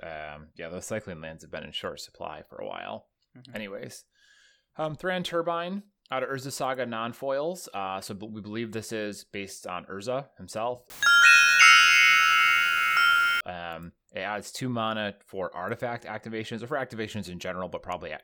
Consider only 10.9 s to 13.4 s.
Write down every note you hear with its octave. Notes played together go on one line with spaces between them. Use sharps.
F6 G#6
F#6 A#6 D#7 E7
E6 F6 C7 C#7 E7 F7
F6